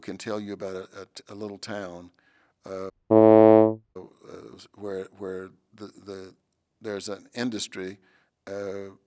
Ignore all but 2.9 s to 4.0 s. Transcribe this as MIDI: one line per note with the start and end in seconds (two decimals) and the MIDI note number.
3.11 3.68 45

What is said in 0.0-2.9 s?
can tell you about a, a, a little town